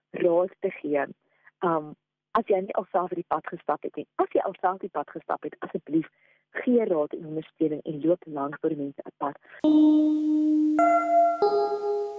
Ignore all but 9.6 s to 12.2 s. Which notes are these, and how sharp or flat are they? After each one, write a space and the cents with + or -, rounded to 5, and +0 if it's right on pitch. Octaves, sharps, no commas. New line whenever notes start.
D#4 -30
F5 -35
G#4 -20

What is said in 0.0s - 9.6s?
raad te gee. Um as jy nie alself die pad gestap het nie. As jy alself die pad gestap het, asseblief gee raad en ondersteuning en loop langs vir mense 'n pad.